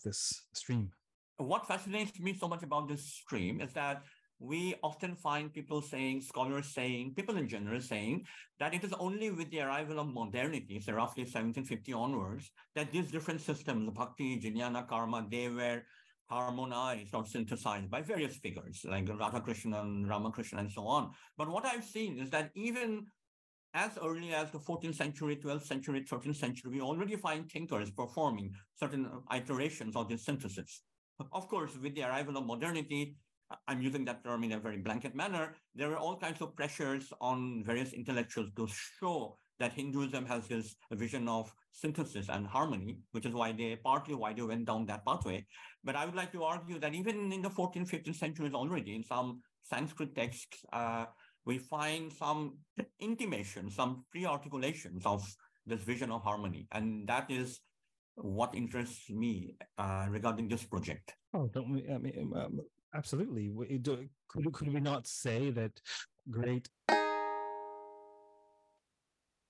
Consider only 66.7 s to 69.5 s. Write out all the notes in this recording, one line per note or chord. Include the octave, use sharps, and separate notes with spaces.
D#4 G#4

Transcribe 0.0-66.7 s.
this stream? What fascinates me so much about this stream is that we often find people saying, scholars saying, people in general saying that it is only with the arrival of modernity, so roughly 1750 onwards, that these different systems, bhakti, jnana, karma, they were harmonized or synthesized by various figures like Radhakrishnan, Ramakrishna, and so on. But what I've seen is that even as early as the 14th century, 12th century, 13th century, we already find thinkers performing certain iterations of this synthesis. Of course, with the arrival of modernity, I'm using that term in a very blanket manner, there were all kinds of pressures on various intellectuals to show that Hinduism has this vision of synthesis and harmony, which is why they partly why they went down that pathway. But I would like to argue that even in the 14th, 15th centuries already, in some Sanskrit texts, uh, we find some intimation, some pre-articulations of this vision of harmony. And that is what interests me uh, regarding this project. Oh, don't we? I mean, um, Absolutely. Could, could we not say that great